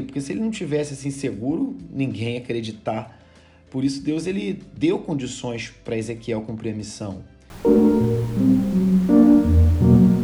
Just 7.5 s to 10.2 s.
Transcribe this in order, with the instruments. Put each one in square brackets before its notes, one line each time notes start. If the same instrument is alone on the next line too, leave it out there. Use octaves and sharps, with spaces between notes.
[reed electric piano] A3 D4 F#4 A#4
A#2
G3 C4
F#3
A#3 D4
E2
B2 F#3 A#3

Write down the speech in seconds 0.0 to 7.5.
porque se ele não tivesse assim seguro, ninguém ia acreditar. Por isso Deus ele deu condições para Ezequiel cumprir a missão.